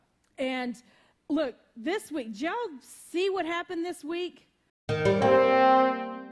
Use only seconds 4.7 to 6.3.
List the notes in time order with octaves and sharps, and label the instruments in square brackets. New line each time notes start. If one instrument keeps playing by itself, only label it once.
[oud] D#3
G3
[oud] A#3 [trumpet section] C4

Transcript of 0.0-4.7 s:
And look, this week, did y'all see what happened this week?